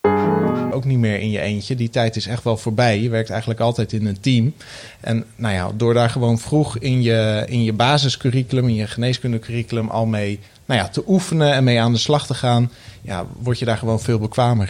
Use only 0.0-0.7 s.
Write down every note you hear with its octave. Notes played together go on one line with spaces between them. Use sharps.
G2 G#4
E3 A3
B2